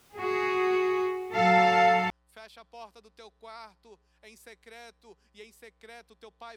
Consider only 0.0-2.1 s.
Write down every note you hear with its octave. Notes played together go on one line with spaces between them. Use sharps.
F#4 G#4
F#3 A4 F5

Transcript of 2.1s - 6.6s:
fecha a porta do teu quarto em secreto, e em secreto teu pai